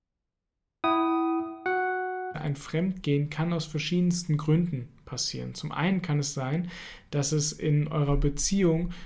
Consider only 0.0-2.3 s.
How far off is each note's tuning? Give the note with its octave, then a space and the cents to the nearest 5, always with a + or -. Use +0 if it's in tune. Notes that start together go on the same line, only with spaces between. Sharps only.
E4 +0 F#5 +40 D#6 +0
F#4 -10 F#5 +0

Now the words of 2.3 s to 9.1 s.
ein Fremdgehen kann aus verschiedensten Gründen passieren. Zum einen kann es sein, dass es in eurer Beziehung